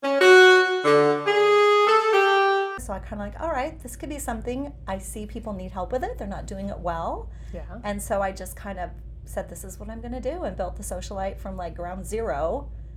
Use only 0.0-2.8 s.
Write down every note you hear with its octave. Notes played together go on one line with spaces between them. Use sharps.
C#4
F#4
D3
G#4
A4
G4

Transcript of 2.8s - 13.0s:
So I kind of like, all right, this could be something. I see people need help with it. They're not doing it well. Yeah. And so I just kind of said, this is what I'm going to do, and built the socialite from like ground zero,